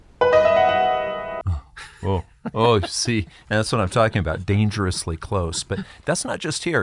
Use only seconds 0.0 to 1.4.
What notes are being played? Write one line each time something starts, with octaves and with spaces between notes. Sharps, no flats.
B4
D#5
E5
F#5
F#5